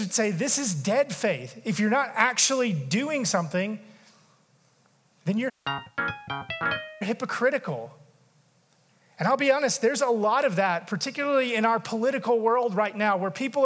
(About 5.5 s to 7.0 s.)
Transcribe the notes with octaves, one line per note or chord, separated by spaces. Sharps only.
C#3 A#5
E3 A#3 C#4
G#5
C#3 G5
E5
E3 A#3 C#4
D#5